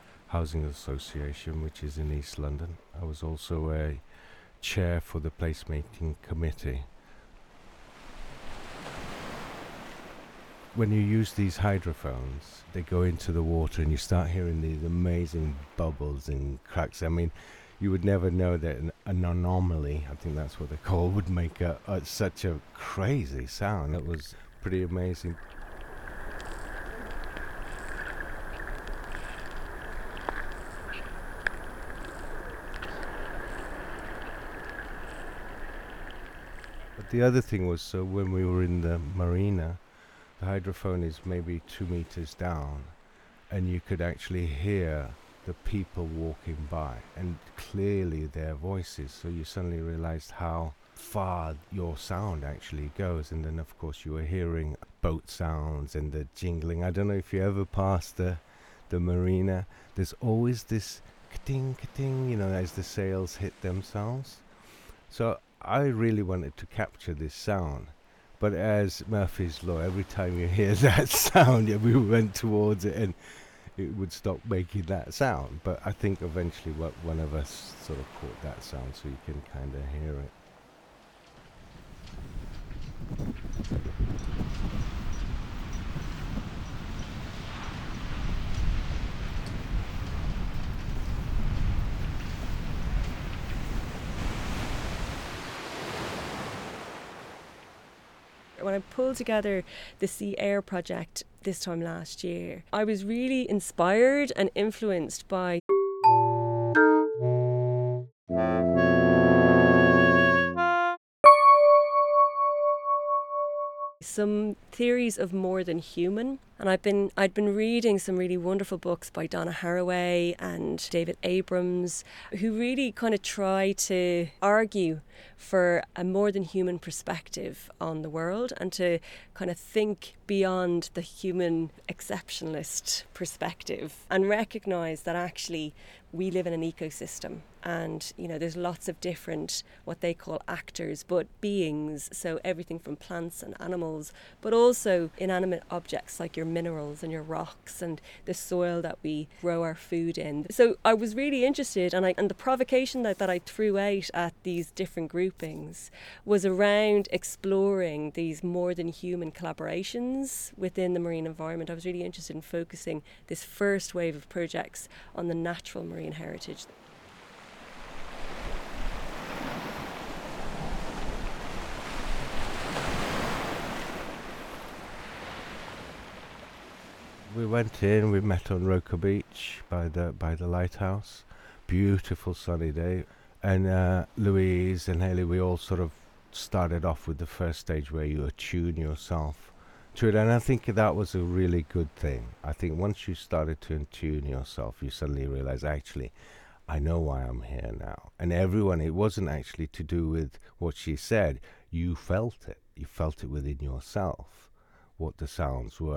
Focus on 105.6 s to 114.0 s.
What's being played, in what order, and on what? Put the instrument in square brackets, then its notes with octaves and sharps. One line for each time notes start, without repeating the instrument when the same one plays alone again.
[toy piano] G4
[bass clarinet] A#2 [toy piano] A5
[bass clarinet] D#4 [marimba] A4 F6 G6
[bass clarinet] B2
[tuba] F2 [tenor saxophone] A2 [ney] E5
[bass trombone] B2 [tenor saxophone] C#5
[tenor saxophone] F4
[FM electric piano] D5 C#6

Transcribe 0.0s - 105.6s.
Housing Association, which is in East London. I was also a chair for the placemaking committee. When you use these hydrophones, they go into the water and you start hearing these amazing bubbles and cracks. I mean, you would never know that an, an anomaly, I think that's what they call, would make a, a, such a crazy sound. It was pretty amazing. But the other thing was, so when we were in the marina, the hydrophone is maybe two meters down, and you could actually hear the people walking by and clearly their voices. So you suddenly realized how far your sound actually goes. And then, of course, you were hearing boat sounds and the jingling. I don't know if you ever passed the, the marina, there's always this ka-ting, ka-ting, you know, as the sails hit themselves. So I really wanted to capture this sound. But as Murphy's Law, every time you hear that sound, yeah, we went towards it and it would stop making that sound. But I think eventually one of us sort of caught that sound so you can kind of hear it. When I pulled together the Sea Air project this time last year, I was really inspired and influenced by